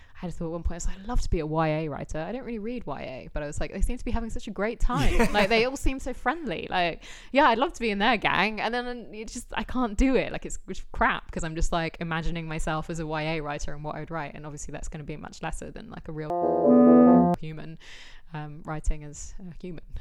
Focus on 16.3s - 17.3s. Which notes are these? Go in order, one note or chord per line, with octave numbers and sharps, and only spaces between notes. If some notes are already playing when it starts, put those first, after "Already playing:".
Already playing: F3
E2
D3 B3
E2
F3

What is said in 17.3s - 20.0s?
human um, writing as a human